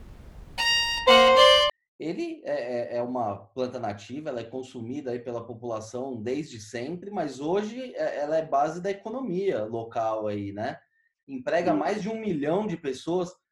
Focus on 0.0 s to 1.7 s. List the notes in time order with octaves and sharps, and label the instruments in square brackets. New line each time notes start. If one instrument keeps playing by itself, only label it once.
[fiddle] A#5
[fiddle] A#3 F#5 [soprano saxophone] C5
[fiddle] D5 C6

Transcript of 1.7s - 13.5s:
Ele é, é, é uma planta nativa, ela é consumida aí pela população desde sempre, mas hoje é, ela é base da economia local aí, né? Emprega mais de um milhão de pessoas.